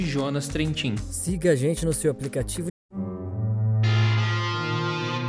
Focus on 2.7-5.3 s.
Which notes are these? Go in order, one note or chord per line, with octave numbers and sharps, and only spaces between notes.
F#2 G3
A2
F4 G#4
F3
A#2 D#3
B2